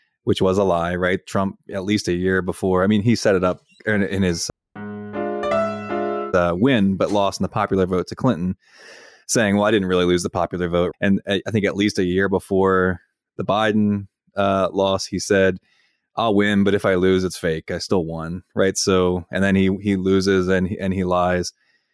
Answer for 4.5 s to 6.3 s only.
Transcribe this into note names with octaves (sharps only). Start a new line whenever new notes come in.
G#2
G#3 D4 F4
D5
G#2 E5
G#3 D4 F4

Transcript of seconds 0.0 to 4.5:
which was a lie, right? Trump, at least a year before, I mean, he set it up in, in his